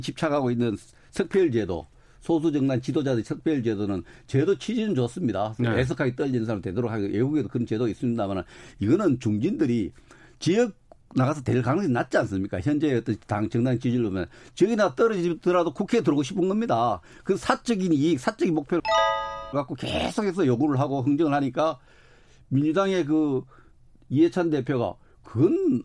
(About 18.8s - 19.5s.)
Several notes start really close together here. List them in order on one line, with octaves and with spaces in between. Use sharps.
A5 E5 D#6 B5 C#5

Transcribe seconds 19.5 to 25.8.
갖고 계속해서 요구를 하고 흥정을 하니까 민주당의 그 이해찬 대표가 그건